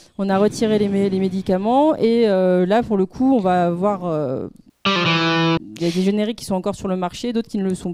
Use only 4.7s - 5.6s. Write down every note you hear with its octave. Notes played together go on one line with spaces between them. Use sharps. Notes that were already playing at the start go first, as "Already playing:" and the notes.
G3
F3
E3